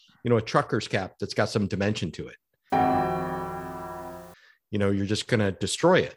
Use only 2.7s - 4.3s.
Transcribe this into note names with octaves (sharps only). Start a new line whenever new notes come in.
G#1 F2 F#4 G5